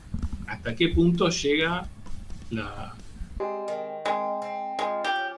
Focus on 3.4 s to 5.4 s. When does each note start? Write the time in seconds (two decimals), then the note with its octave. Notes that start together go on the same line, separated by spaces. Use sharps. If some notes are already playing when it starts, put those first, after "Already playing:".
Already playing: G3 G#3 C4
3.68 D#3
4.05 G#3 C4
4.42 C4
4.79 F3 G#3
5.04 G4
5.16 C#4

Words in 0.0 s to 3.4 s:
¿Hasta qué punto llega la,